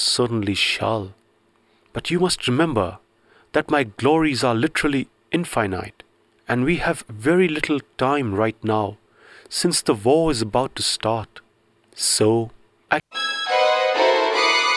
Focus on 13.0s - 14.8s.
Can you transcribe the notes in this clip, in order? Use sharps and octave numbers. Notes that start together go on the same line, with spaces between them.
E6 G#6
B4 C5 D#5 F#5
E4 F#4 A4 A#4 C5
B5 D6 D#6 F#6 C7 C#7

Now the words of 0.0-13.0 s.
certainly shall. But you must remember that my glories are literally infinite, and we have very little time right now since the war is about to start. So, I